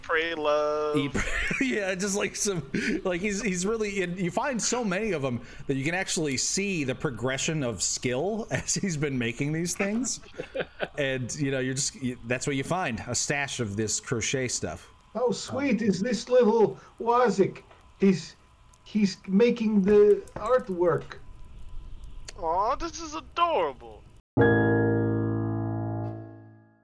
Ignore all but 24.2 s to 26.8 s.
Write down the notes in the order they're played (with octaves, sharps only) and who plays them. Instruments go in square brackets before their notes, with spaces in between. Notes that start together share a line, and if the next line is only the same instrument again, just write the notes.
[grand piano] A1 A#4 G#6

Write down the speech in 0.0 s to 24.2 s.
pray, love. Eat- yeah, just like some, like he's he's really. You find so many of them that you can actually see the progression of skill as he's been making these things, and you know you're just you, that's what you find a stash of this crochet stuff. How sweet is this little Wazik? He's he's making the artwork. Aw, this is adorable.